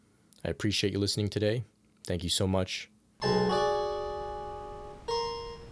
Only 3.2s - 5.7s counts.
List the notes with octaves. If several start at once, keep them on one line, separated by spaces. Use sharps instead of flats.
B1 G#3 A5 C6
F#4 G#4 D5
A#4 C6